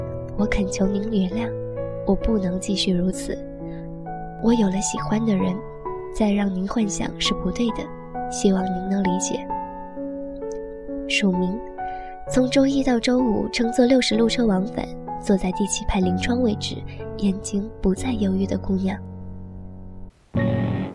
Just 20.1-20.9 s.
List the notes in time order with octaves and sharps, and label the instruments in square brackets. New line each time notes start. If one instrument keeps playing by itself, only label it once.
[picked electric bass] G1 F#2 [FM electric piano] A#2 C#5 A#6